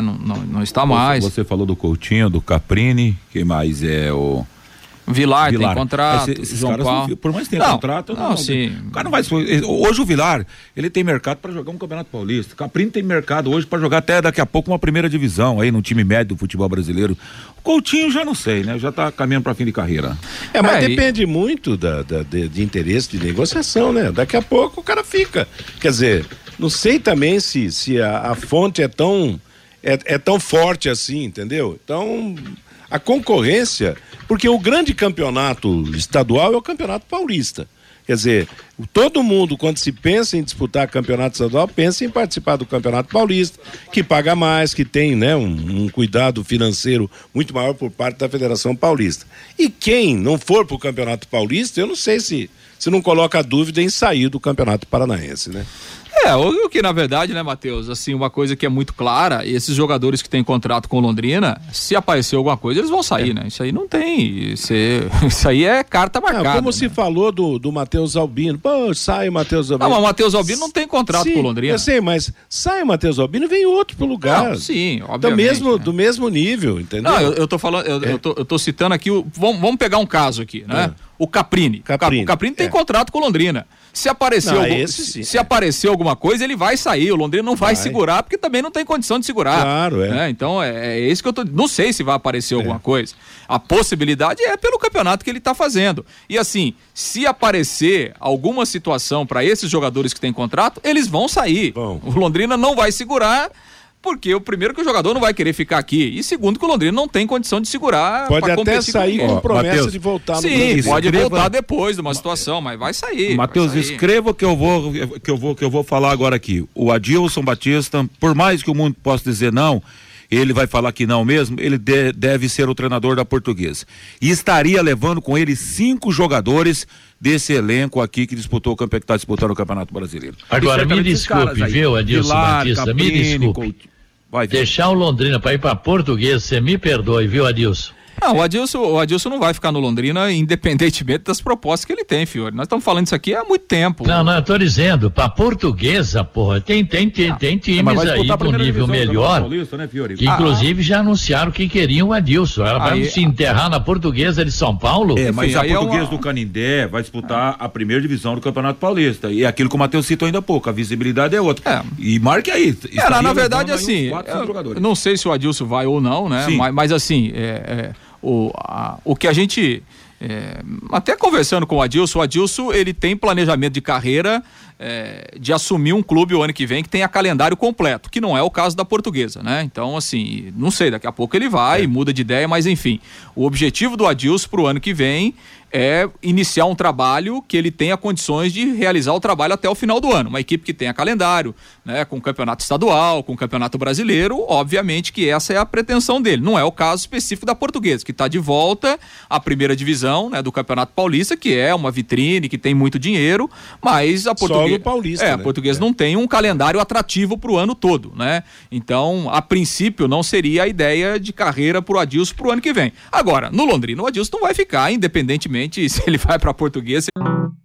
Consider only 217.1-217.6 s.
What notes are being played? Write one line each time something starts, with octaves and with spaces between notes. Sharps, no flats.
C3 E3 F#3